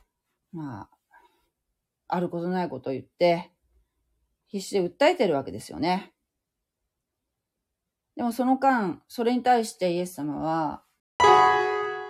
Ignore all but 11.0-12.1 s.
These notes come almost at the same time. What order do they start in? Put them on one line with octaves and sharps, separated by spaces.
B5 G#4 F#4